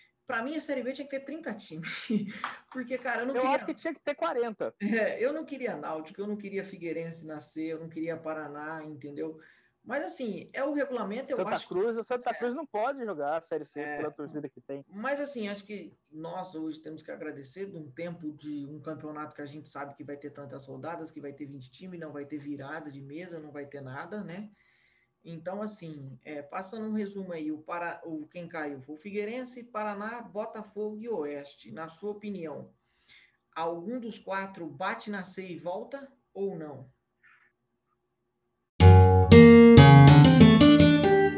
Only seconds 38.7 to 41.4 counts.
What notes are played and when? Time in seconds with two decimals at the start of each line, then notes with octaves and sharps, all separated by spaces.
38.80 F#2
39.32 A#3
39.77 C#3
40.07 D3
40.24 C4
40.40 A3
40.61 D4
40.80 D4
41.03 G4